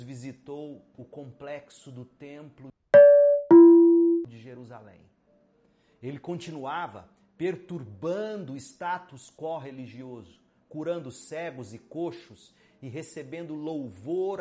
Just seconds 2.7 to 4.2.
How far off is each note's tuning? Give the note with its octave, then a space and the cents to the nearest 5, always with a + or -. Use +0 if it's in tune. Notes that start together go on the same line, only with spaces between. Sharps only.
D5 -30
E4 +40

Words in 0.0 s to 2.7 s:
visitou o complexo do Templo